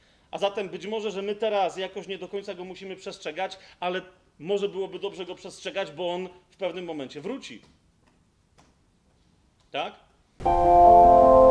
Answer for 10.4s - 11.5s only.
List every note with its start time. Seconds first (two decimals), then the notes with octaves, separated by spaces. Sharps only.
10.45 F3 G5
10.64 F3
10.85 A3
11.03 C4
11.22 C4